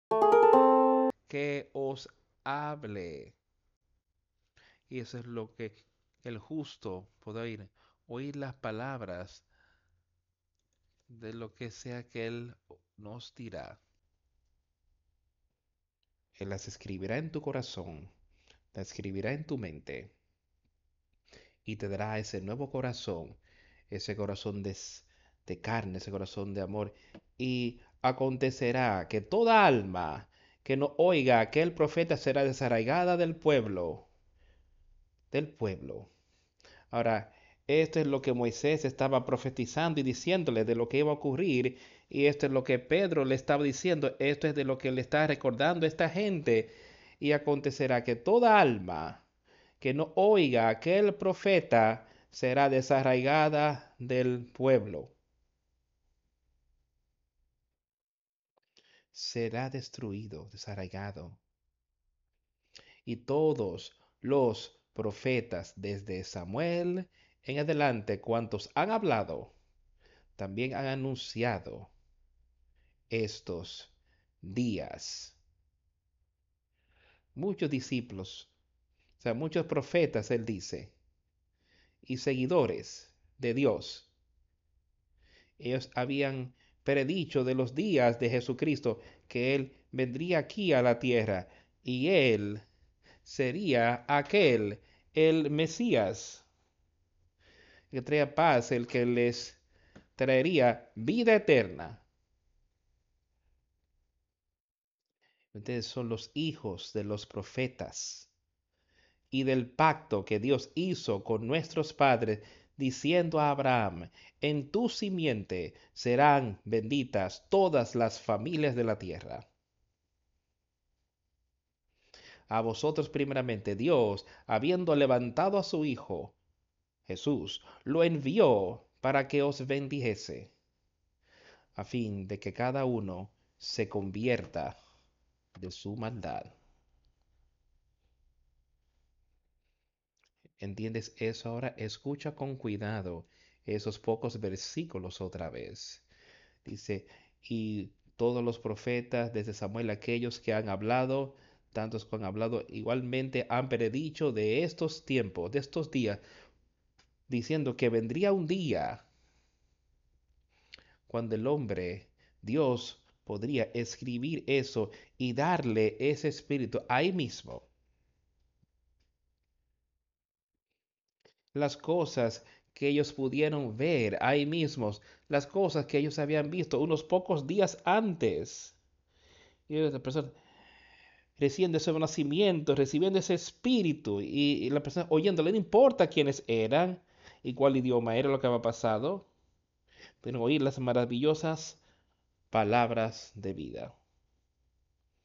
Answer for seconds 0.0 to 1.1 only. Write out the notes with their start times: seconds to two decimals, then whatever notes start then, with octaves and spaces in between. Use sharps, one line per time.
0.11 A3
0.22 G#4
0.32 A#4
0.42 A4
0.53 C4